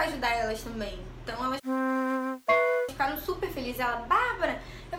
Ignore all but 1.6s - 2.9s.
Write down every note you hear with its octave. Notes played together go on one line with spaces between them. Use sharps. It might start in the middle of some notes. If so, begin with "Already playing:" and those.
C4
B4 E5 C#6 C7